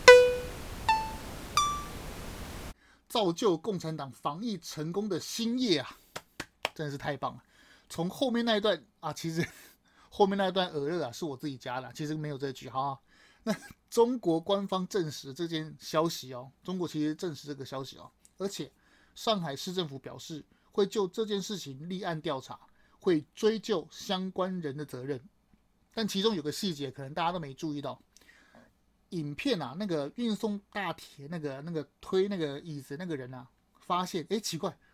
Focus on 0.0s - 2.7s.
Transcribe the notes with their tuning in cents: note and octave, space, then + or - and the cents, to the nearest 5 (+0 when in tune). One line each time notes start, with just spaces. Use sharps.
B4 +5
A5 +5
D6 -10